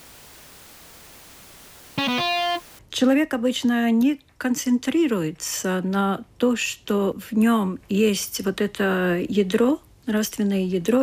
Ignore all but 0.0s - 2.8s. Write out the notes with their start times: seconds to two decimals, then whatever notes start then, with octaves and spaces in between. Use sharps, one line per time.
1.98 C#4
2.08 B3
2.18 F4